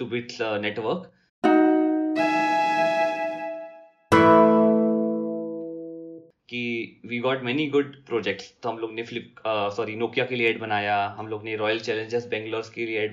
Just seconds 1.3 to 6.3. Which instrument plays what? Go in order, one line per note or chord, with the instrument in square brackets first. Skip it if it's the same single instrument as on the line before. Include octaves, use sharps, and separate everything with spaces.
[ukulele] D#4 F#4
[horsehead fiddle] E5 G#5
[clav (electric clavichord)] E3 [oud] A3 E4